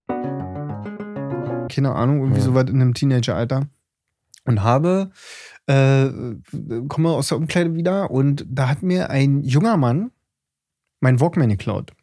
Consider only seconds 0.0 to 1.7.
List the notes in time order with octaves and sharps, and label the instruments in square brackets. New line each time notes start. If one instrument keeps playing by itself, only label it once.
[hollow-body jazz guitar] B3 [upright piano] D4 F#4
[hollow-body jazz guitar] C#3
F#2
D3
G#2
G#3
G#3
C#3
[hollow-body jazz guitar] B2 [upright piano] F4
[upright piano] D4
[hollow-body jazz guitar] B2 [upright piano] C#4 F4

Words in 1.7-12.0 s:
Keine Ahnung, irgendwie Ja. so was in einem Teenageralter. Und habe, äh, komme aus der Umkleide wieder und da hat mir ein junger Mann mein Walkman geklaut.